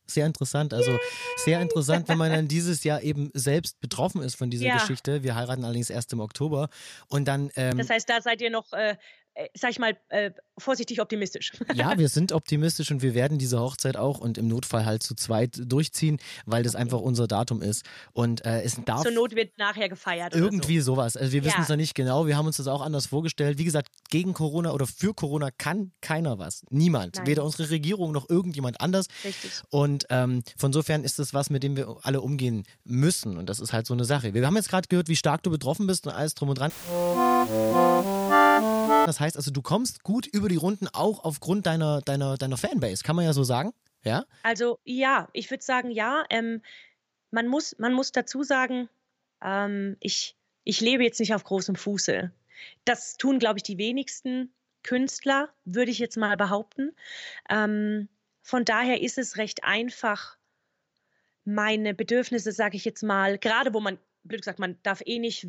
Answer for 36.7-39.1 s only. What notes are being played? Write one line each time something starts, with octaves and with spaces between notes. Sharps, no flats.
F3
B3 F4
A2
F3 B3 F4
G3
D4 G4 D5 F5
A3
D4 A4 E5